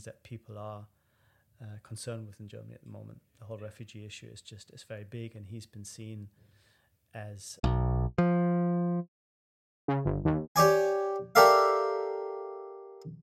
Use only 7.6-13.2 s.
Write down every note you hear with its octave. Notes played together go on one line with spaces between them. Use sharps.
B1
F3
C#3
G1
D#2
G4 C#5 D5 G#5
G4 A4 A#4 D5 E5 F5